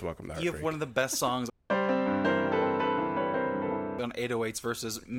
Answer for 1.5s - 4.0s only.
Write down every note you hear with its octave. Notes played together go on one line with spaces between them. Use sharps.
G3 C5 D5
C4
G2
E3 A#4 C5
G3
A4 B4
C4
G2 A4 B4
E3
G3 B4 C#5
C4 A#4 C5
G2
A4 B4
E3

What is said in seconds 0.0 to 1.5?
welcome to You have one of the best songs